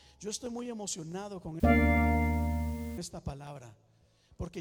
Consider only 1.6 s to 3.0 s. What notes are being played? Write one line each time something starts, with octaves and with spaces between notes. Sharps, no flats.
D#2 A#3 B3 D4 D5 F5